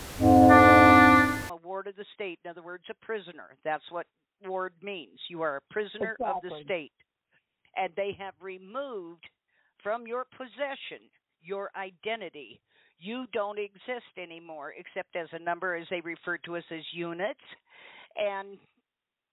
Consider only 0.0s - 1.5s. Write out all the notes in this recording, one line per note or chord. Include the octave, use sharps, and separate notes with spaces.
F2 G#2
D4